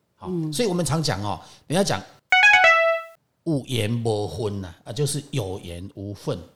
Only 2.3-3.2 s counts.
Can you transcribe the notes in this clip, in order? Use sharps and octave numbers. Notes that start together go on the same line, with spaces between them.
F#5
G#5
F#5
E5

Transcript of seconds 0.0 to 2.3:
好，所以我们常讲哦，人家讲